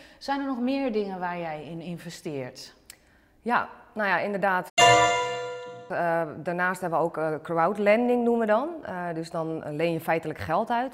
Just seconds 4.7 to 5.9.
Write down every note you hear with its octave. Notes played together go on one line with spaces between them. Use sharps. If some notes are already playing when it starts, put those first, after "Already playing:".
B4 D5 F5